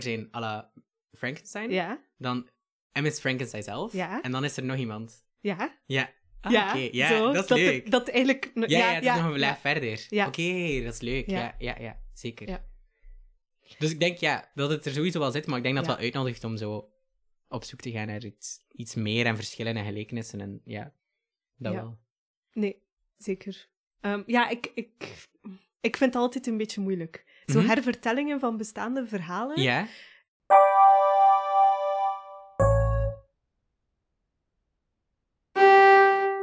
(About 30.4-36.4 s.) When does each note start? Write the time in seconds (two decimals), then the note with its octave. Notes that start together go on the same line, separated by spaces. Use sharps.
30.50 D5 G5 B5 D6
32.60 A1 C#5
35.56 G4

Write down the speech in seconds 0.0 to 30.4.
zijn à la Frankenstein. ja, Dan M is Frankenstein zelf. Ja. En dan is er nog iemand. ja. Ja. Ah, ja, oké. Ja, zo, dat is leuk. Dat, dat eigenlijk... ja, ja, het is nog een ja. laag verder. Ja. Oké, dat is leuk. Ja, Ja. ja, ja, zeker. Ja. Dus ik denk, ja, dat het er sowieso wel zit, maar ik denk dat het Ja. wel uitnodigt om zo op zoek te gaan naar iets, iets meer en verschillen en gelijkenissen. En ja, dat Ja. wel. Nee, zeker. Ehm, ja, ik, ik, ik vind het altijd een beetje moeilijk. Zo Mhm. hervertellingen van bestaande verhalen. Ja?